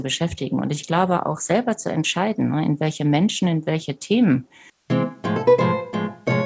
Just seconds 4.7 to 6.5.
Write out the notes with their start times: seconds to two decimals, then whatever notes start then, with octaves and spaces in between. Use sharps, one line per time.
4.90 E3 G#3 C4
5.24 A2 F3 G#3
5.36 A4
5.47 B4
5.58 A2 F3 G#3 C5
5.93 A2 F3 G#3
6.27 A2 F3 G#3 C#5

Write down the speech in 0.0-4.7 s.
beschäftigen. Und ich glaube auch selber zu entscheiden, ne, in welche Menschen, in welche Themen,